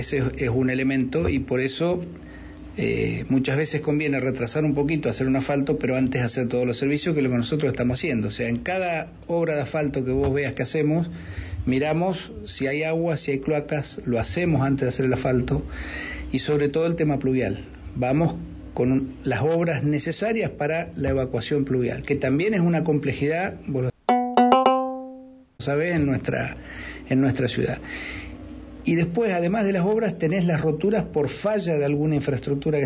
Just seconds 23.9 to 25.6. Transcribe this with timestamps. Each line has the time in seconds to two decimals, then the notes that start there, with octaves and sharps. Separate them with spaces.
24.09 B3
24.37 B3
24.52 C4
24.66 C4